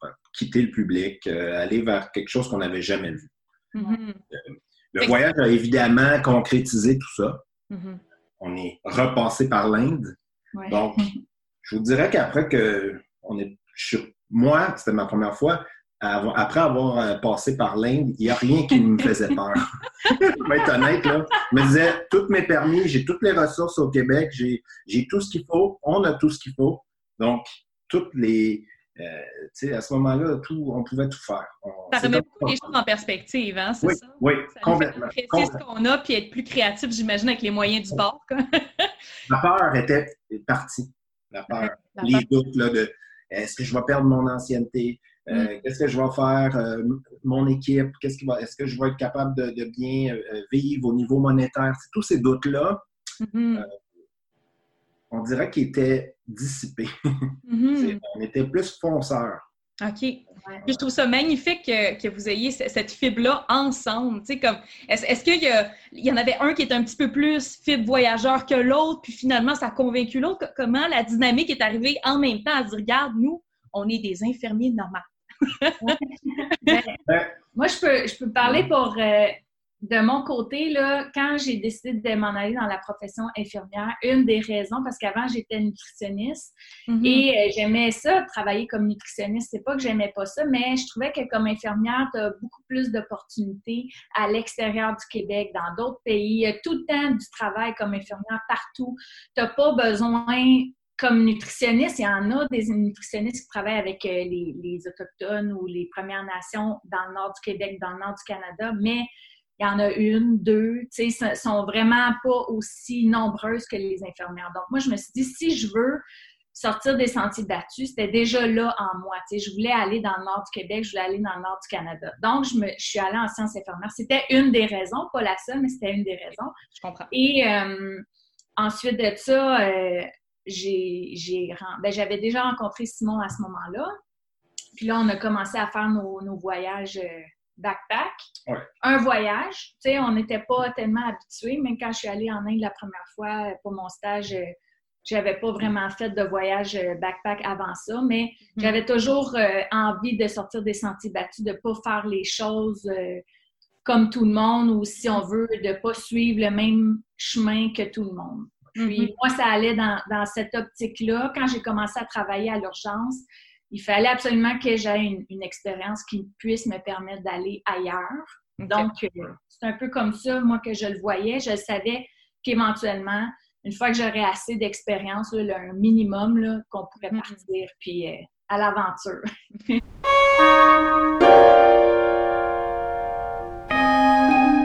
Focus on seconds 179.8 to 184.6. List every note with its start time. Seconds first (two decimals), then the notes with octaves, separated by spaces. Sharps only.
180.05 C#5
180.38 D#4
181.21 F4 A#4 C#5 D5 G5
183.71 C4 D#5 G#5
184.28 D4 G5 D#7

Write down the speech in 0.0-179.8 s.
quitter le public, aller vers quelque chose qu'on n'avait jamais vu. Hmm. le voyage a évidemment concrétisé tout ça. Mm-hmm. On est repassé par l'Inde. Donc, je vous dirais qu'après que on est, moi, c'était ma première fois, après avoir euh, passé par l'Inde, il n'y a rien qui me faisait peur. je vais être honnête, là. Je me disais, tous mes permis, j'ai toutes les ressources au Québec, j'ai tout ce qu'il faut, on a tout ce qu'il faut. Donc, toutes les, euh, à ce moment-là, tout, on pouvait tout faire. ça remet beaucoup les choses en perspective, hein, c'est oui, ça? Oui, complètement. ce qu'on a, puis être plus créatif, j'imagine, avec les moyens du bord. La peur était partie. La peur. les doutes là, de est-ce que je vais perdre mon ancienneté? Euh, mm. Qu'est-ce que je vais faire? Euh, mon équipe? Qu'est-ce qui va, est-ce que je vais être capable de, bien vivre au niveau monétaire? Tous ces doutes-là, mm-hmm on dirait qu'il était dissipé. Mhm. on était plus fonceur. OK. je trouve ça magnifique que, vous ayez cette fibre-là ensemble. comme, est-ce, qu'il y, il y en avait un qui était un petit peu plus fibre voyageur que l'autre, puis finalement, ça a convaincu l'autre? Comment la dynamique est arrivée en même temps à dire, regarde, nous, on est des infirmiers normaux. Ben, moi, je peux, je peux parler pour, euh, de mon côté, là, quand j'ai décidé de m'en aller dans la profession infirmière, une des raisons, parce qu'avant, j'étais nutritionniste mm-hmm. et euh, j'aimais ça, travailler comme nutritionniste. C'est pas que j'aimais pas ça, mais je trouvais que comme infirmière, tu as beaucoup plus d'opportunités à l'extérieur du Québec, dans d'autres pays. Il y a tout le temps du travail comme infirmière partout. Tu n'as pas besoin comme nutritionniste, il y en a des nutritionnistes qui travaillent avec euh, les, les, Autochtones ou les Premières Nations dans le nord du Québec, dans le nord du Canada, mais il y en a une, deux, tu sais, sont vraiment pas aussi nombreuses que les infirmières. Donc, moi, je me suis dit, si je veux sortir des sentiers battus, c'était déjà là en moi. Tu sais, je voulais aller dans le nord du Québec, je voulais aller dans le nord du Canada. Donc, je, me, je suis allée en sciences infirmières. C'était une des raisons, pas la seule, mais c'était une des raisons. Je comprends. Et euh, ensuite de ça, euh, j'ai, ben, j'avais déjà rencontré Simon à ce moment-là. Puis là, on a commencé à faire nos, nos voyages. Euh, backpack, un voyage. Tu sais, on n'était pas tellement habitués. Même quand je suis allée en Inde la première fois pour mon stage, euh, j'avais pas vraiment fait de voyage euh, backpack avant ça, mais mm-hmm. j'avais toujours euh, envie de sortir des sentiers battus, de pas faire les choses comme tout le monde ou si on veut, de pas suivre le même chemin que tout le monde. Puis mm-hmm. moi, ça allait dans, dans cette optique-là. Quand j'ai commencé à travailler à l'urgence, il fallait absolument que j'aie une, expérience qui puisse me permettre d'aller ailleurs. Donc, euh, c'est un peu comme ça, moi, que je le voyais. Je savais qu'éventuellement, une fois que j'aurais assez d'expérience, un minimum, qu'on pourrait mm-hmm. partir, puis euh, à l'aventure.